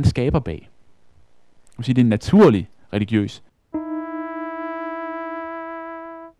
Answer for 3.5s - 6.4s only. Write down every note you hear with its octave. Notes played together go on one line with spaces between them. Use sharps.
D#4 E4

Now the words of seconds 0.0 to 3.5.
en skaber bag. Man sige, det er en naturlig religiøs